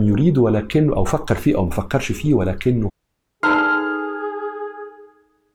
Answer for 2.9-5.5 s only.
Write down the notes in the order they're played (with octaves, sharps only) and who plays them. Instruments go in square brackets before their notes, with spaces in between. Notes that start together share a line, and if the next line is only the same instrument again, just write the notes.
[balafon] D#4 B4 [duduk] G#4 [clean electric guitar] A4 [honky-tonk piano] F6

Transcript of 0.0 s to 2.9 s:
يريده ولكنه أو فكر فيه أو ما فكرش فيه ولكنه